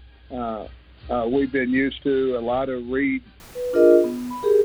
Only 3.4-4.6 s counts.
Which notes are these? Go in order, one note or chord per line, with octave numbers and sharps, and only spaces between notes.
B4
D4 F4 G#4 A#4 D#5
B3
B5
G4 G#4 A#4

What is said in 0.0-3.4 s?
uh, uh, we've been used to. A lot of read